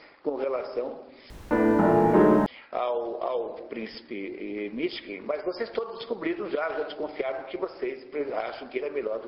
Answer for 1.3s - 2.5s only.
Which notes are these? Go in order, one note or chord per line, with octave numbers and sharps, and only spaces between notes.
A2 B3 D4
A1 A#2
D3 F#3 G#3 A3 D#4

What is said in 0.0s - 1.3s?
com relação